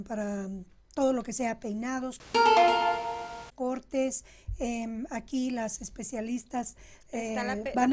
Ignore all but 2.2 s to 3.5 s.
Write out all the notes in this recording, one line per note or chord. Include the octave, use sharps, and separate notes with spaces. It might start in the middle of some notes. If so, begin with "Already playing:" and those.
A#4
A4
F4
A#4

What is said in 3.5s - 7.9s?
cortes. Em, aquí las especialistas eh, van,